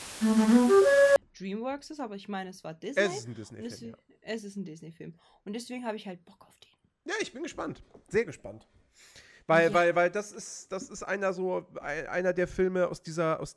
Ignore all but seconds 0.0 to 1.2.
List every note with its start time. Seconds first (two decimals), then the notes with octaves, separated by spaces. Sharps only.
0.21 A3
0.36 A3
0.48 A3
0.52 B3
0.68 G4
0.83 C#5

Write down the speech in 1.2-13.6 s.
DreamWorks ist, aber ich meine, es war Disney. Es ist ein Disney-Film, es, ja. es ist ein Disney-Film. Und deswegen habe ich halt Bock auf den. Ja, ich bin gespannt. Sehr gespannt. Weil, Ja. weil, weil das ist, das ist einer so, ein- einer der Filme aus dieser, aus